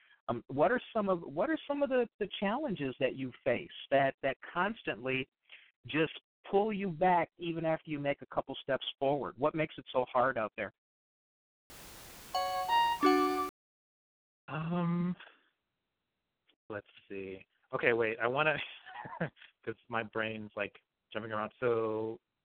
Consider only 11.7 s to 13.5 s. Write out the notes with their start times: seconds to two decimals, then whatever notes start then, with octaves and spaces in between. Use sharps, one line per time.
12.35 C#5 F#5
12.70 A#5
13.03 D4 F#4 F#5 D6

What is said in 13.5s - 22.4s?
Um, let's see. Okay, wait. I want to because my brain's like jumping around. So,